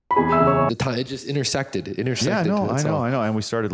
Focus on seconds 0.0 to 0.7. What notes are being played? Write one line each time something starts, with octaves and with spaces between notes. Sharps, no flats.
B5
E2 G#4 G#5
E5 E6
C#3
C#5 C#6